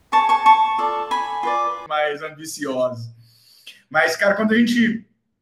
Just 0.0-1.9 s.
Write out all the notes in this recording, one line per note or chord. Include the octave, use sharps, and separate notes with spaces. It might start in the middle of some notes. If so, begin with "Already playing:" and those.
G#4 C#5 A5 C#6
A5 C#6
A5 C#6
F4 A4 D5
G#5 B5
F4 B4 D5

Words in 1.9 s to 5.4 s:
mais ambiciosos. Mas, cara, quando a gente.